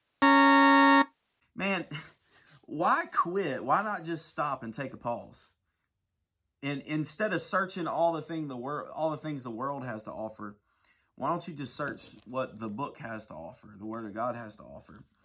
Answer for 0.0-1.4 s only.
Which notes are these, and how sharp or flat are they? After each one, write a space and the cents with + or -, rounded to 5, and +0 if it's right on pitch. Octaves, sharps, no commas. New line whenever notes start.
C#4 +0 A#5 -20